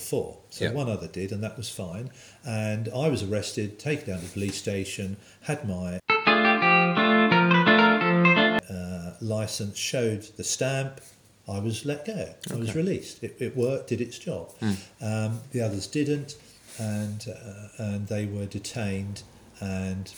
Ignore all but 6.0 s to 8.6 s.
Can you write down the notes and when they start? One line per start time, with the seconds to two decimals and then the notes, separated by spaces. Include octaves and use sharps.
6.10 A4
6.27 A3 D4 F4 G#4
6.45 G4
6.62 F3 G4
6.97 A3 D4 F4
7.31 F3 A#4
7.51 C5
7.54 B4
7.66 A3 D4 F4
7.79 A#4
8.01 F3 A4
8.25 C5
8.36 A3 D4 F4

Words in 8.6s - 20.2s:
uh, license, showed the stamp. I was let go. I was released. It, it worked, did its job. Um, the others didn't, and uh, and they were detained. And